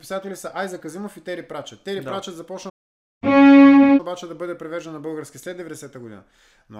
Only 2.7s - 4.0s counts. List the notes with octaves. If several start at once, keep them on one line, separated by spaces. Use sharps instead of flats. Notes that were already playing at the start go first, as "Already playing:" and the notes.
C#4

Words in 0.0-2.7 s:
писатели са Айза Казимов и Тери Прачет. Тери да. Прачет започна